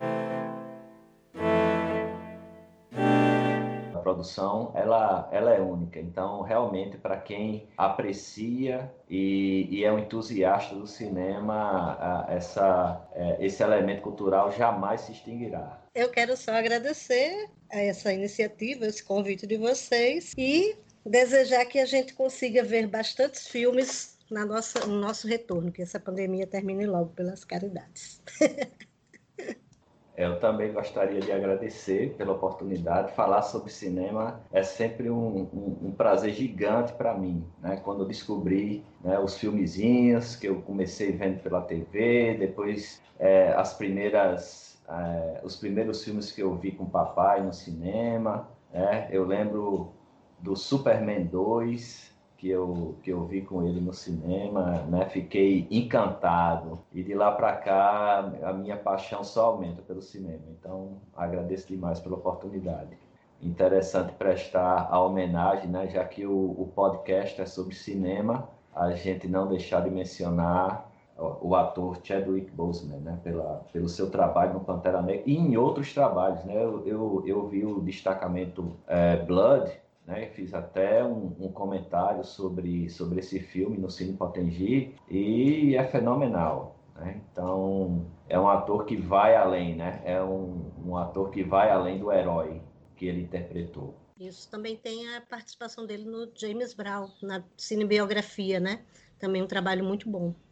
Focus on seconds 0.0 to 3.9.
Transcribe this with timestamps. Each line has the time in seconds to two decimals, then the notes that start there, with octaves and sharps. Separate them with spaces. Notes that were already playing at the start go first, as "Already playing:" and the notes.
Already playing: C3 E3 A3 C4
1.38 F2 E3 A3
2.95 B2 A3 D4 G4